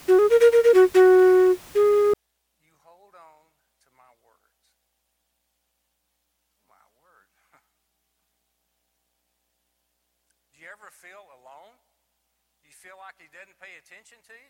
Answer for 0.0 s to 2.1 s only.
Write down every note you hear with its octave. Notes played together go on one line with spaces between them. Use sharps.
F#4
G#4
A#4
A#4
A#4
A#4
F#4
F#4
G#4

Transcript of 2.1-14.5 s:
you hold on to my words. My word. Do you ever feel alone? Do you feel like He doesn't pay attention to you?